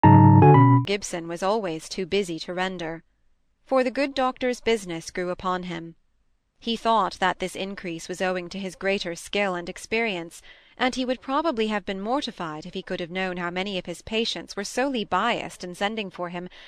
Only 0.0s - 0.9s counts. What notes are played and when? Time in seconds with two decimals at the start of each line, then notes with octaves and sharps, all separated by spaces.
0.03 G#2 C#3 F#3 D#4 A5 A#5
0.42 D3 F#4 G#5
0.54 B2 C#4 B5